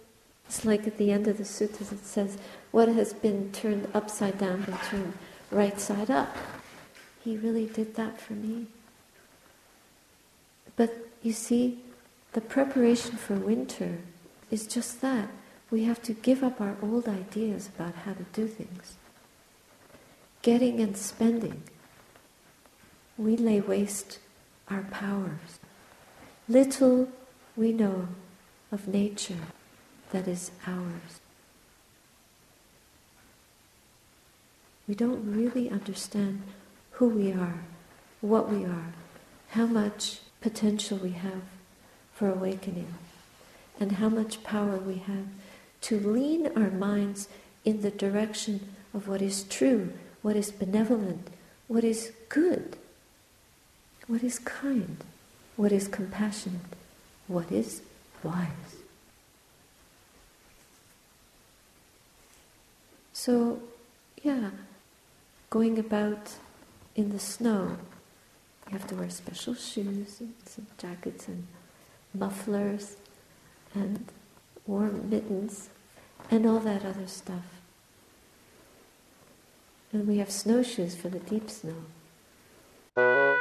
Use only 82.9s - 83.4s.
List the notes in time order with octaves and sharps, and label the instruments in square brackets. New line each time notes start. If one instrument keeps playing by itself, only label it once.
[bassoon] B2 [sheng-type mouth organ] B4
[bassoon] C#3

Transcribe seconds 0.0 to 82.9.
It's like at the end of the sutras it says, what has been turned upside down been turned right side up. He really did that for me. But you see, the preparation for winter is just that. We have to give up our old ideas about how to do things getting and spending, we lay waste our powers. Little we know of nature that is ours. We don't really understand who we are, what we are, how much potential we have for awakening, and how much power we have to lean our minds in the direction of what is true what is benevolent, what is good, what is kind, what is compassionate, what is wise. So, yeah, going about in the snow, you have to wear special shoes and some jackets and mufflers and warm mittens and all that other stuff. And we have snowshoes for the deep snow.